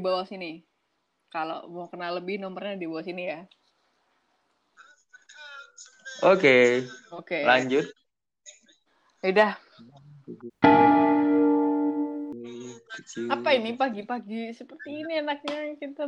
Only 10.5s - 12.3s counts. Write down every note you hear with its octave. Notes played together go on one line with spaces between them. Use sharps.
D4 A#4 E5 G#5